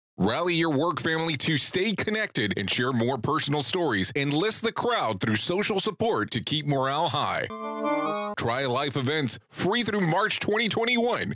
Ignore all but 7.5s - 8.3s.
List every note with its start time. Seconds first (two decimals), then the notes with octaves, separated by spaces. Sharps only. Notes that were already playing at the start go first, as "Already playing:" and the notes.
Already playing: A3 C6 D6
7.62 D4
7.83 D#3 C6 D6
8.05 G#3 C#6 D#6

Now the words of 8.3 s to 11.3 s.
Try life events free through March 2021.